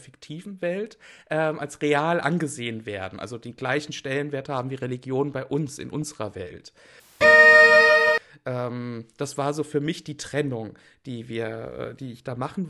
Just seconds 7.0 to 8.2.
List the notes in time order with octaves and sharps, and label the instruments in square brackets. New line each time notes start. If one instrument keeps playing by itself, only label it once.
[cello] A#4 D#5